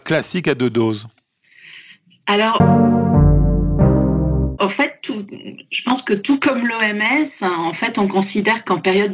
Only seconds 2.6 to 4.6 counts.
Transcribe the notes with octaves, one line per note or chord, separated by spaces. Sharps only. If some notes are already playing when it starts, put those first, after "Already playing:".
Already playing: G2 D3 F#3 A#3
G1 F2 D3
C2 C3 D#3 G3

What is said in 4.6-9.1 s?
en fait, je pense que tout comme l'OMS, en fait, on considère qu'en période